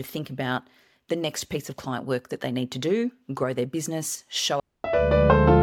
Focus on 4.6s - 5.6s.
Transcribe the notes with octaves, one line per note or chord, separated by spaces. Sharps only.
E5
D2 D3 F3 G#3 B4 D5
B4 D5
A4 C5
F4 A4